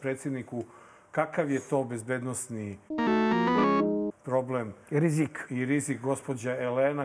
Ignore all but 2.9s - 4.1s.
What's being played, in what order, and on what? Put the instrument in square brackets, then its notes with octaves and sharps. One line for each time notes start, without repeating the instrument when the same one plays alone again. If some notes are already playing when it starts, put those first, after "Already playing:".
Already playing: [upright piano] D#4
[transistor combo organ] A#3
[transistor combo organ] A3 [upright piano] F#4
[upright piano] F3 [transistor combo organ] A#3
[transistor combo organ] B3
[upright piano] G#3 [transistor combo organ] D4
[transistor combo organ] C#4
[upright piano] D#4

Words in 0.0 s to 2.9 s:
predsjedniku kakav je to bezbednostni